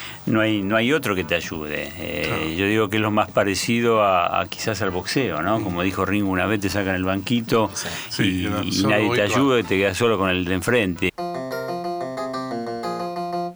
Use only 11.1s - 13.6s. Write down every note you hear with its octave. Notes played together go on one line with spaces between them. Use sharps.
F3
C3
C3 A#4
F3
F3
C3
C3 G#4
C3 G4
A#2
A#2
F3 G#4
F3
F3
F3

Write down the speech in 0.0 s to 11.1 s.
no hay, no hay otro que te ayude. Eh, Yo digo que es lo más parecido a, a quizás al boxeo, ¿no? Como dijo Ringo una vez, te sacan el banquito Sí, y, nadie te ayuda y te quedas solo con el de enfrente.